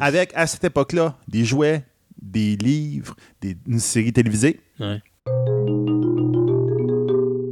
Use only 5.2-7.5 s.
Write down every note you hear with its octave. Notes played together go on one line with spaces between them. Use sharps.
B2 C5
G#4
G#3
D#4
B2 D#4
F4
B2 D#4
F4
B2 G4
G#4
B3
G#4
B3 G4